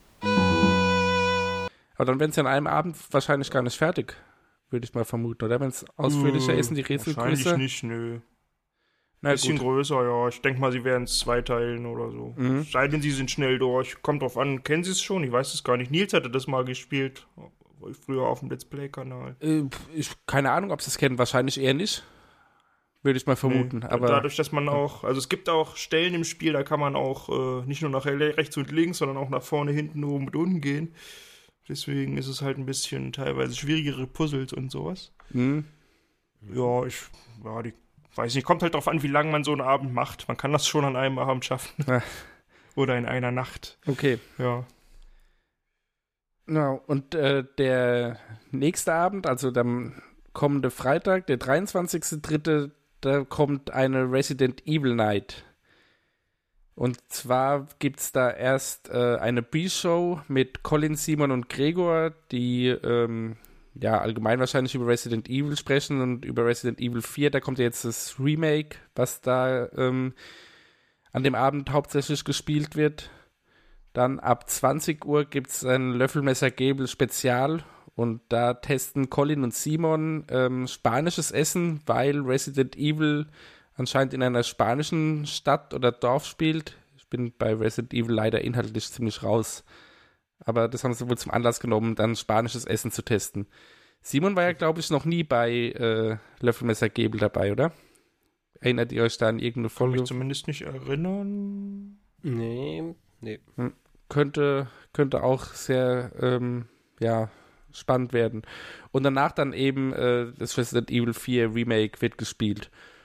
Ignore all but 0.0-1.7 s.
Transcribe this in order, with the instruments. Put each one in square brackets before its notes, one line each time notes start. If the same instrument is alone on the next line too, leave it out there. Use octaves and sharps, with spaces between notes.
[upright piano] G#2 [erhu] B4
[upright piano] F#2
E2
F#2